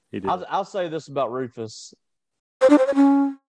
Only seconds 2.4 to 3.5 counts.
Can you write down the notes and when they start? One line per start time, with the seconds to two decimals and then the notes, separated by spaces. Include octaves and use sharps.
2.61 C5
2.70 D4
2.78 C5
2.86 C#5
2.95 C#4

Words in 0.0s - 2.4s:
He did. I'll, I'll say this about Rufus: